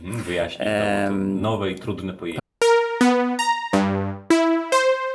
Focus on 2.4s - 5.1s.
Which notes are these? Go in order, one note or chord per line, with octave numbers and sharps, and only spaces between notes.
A#4
B3
A#5
G2
E4
C5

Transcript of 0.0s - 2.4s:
Mhm, wyjaśnij, nowe i trudne pojęcie.